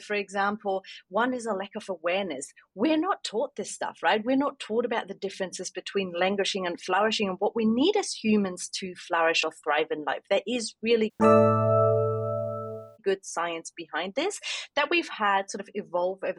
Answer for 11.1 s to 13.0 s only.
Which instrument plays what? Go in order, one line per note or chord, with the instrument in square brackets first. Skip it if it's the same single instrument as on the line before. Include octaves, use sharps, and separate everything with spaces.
[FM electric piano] A2 A4 D5 E5 E6